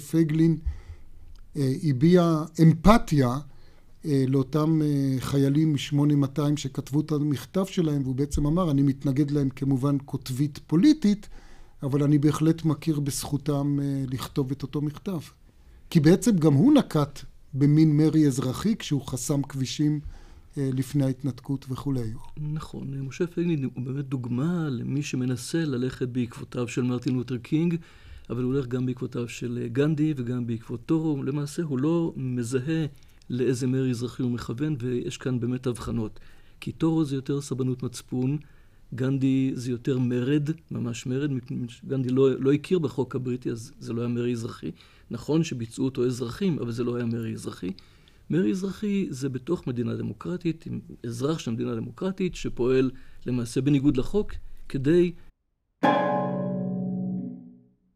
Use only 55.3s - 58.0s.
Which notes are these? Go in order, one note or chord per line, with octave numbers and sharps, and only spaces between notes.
B1 C#3 B3 D5 G#5 C6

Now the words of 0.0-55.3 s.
פייגלין הביע אמפתיה לאותם חיילים מ-8200 שכתבו את המכתב שלהם, והוא בעצם אמר, אני מתנגד להם כמובן כותבית פוליטית, אבל אני בהחלט מכיר בזכותם לכתוב את אותו מכתב. כי בעצם גם הוא נקט במין מרי אזרחי כשהוא חסם כבישים אה, לפני ההתנתקות וכולי. נכון, משה פייגלין הוא באמת דוגמה למי שמנסה ללכת בעקבותיו של מרטין לותר קינג, אבל הוא הולך גם בעקבותיו של אה, גנדי וגם בעקבותו. למעשה הוא לא מזהה לאיזה מרי אזרחי הוא מכוון, ויש כאן באמת הבחנות. כי טורו זה יותר סבנות מצפון, גנדי זה יותר מרד, ממש מרד, גנדי לא, לא הכיר בחוק הבריטי, אז זה לא היה מרי אזרחי. נכון שביצעו אותו אזרחים, אבל זה לא היה מרי אזרחי. מרי אזרחי זה בתוך מדינה דמוקרטית, עם אזרח של מדינה דמוקרטית, שפועל למעשה בניגוד לחוק, כדי